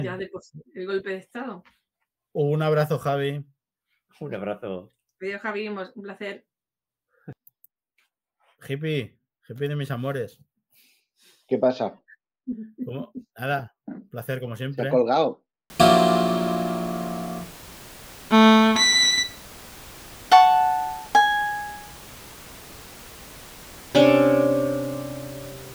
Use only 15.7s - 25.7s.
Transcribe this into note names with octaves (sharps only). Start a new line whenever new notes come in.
A#1 A#2 F#3 E4 F4 G4
A3
B6
F#5 A5 C#6
G#5
C3 C#4 D4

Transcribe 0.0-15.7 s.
Ya de el golpe de Estado. Un abrazo, Javi. Un abrazo. Pero Javi, un placer. Hippie, hippie de mis amores. ¿Qué pasa? ¿Cómo? Nada, placer como Se siempre. ha colgado.